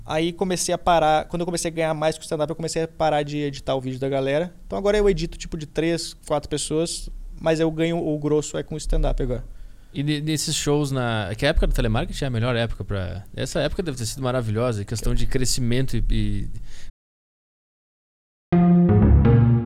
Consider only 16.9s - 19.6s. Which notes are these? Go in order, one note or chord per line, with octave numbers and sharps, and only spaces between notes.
F3
G#2
C#2
A#2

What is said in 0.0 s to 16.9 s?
Aí comecei a parar. Quando eu comecei a ganhar mais com stand-up, eu comecei a parar de editar o vídeo da galera. Então agora eu edito tipo de três, quatro pessoas, mas eu ganho o grosso é com stand-up agora. E nesses shows na. Que a época do telemarketing é a melhor época para. Essa época deve ter sido maravilhosa, questão de crescimento e, e,